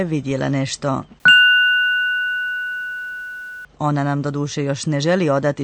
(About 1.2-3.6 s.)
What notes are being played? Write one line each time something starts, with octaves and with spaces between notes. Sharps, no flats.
F#6 F7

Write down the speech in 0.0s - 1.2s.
vidjela nešto.